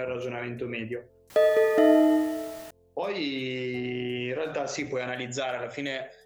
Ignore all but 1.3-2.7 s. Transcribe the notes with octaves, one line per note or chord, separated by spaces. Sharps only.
A4 D#5
A4
D#4 E5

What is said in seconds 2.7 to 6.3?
Poi in realtà si può analizzare alla fine